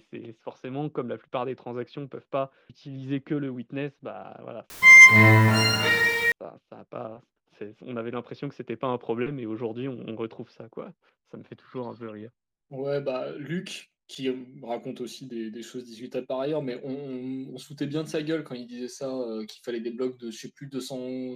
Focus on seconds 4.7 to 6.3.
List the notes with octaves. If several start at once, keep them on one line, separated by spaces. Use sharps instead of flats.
C6
A2
F6
A#4